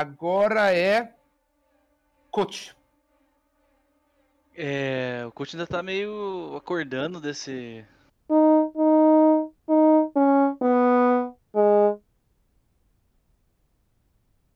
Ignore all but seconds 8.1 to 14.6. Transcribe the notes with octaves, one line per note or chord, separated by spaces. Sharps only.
D#4
D#4
D#4
C#4
B3
G#3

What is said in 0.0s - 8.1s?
Agora é. Coach. É, o coach ainda tá meio acordando desse